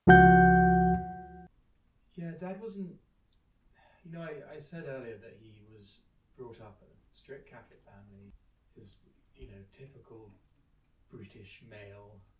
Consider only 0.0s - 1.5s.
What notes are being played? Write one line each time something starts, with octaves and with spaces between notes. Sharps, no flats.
C#2 F3 F#4 F#5 G6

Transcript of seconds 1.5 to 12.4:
Yeah, Dad wasn't. You know, I, I said earlier that he was brought up in a strict Catholic family. His, you know, typical British male.